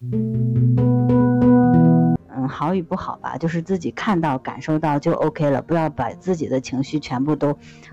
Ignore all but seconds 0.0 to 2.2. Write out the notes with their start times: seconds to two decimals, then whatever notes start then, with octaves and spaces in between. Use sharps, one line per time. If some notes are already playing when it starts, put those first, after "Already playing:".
Already playing: B2
0.13 A3
0.34 B2
0.56 B2
0.77 G#3 B3 B4
0.99 G#3
1.09 B3 B4
1.20 G#3
1.41 B3 B4
1.63 E3
1.74 E3 E4
1.85 E3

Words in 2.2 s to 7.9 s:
嗯，好与不好吧，就是自己看到、感受到就 OK 了，不要把自己的情绪全部都